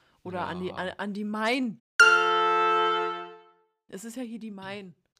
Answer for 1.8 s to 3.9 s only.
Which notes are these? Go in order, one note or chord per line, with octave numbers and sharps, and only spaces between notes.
F3 A4 F6